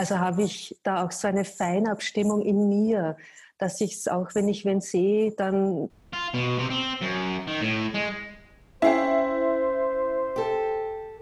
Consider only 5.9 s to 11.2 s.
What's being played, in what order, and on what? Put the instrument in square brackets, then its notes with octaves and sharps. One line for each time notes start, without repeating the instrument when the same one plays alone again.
[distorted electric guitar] F4
B2
C3
C4
F#2
D#3
A2
G#3
[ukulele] C#4 F5 G5 [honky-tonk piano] E4 [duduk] C5
[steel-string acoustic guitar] G4 A4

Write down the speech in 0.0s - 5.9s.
also habe ich da auch so eine Feinabstimmung in mir, dass ich es auch, wenn ich wen sehe, dann,